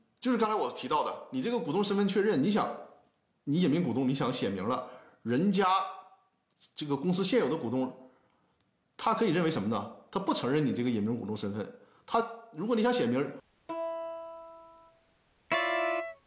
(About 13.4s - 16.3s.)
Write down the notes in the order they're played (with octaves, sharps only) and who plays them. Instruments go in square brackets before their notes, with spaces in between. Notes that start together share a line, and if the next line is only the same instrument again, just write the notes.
[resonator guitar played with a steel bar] E4
[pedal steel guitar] E4 F4 D5 [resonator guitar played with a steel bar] C#5 [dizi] E5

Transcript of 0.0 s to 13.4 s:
就是刚才我提到的，你这个股东身份确认，你想，你隐名股东，你想写明了，人家。这个公司现有的股东，他可以认为什么呢？他不承认你这个隐名股东身份。他如果你想写明，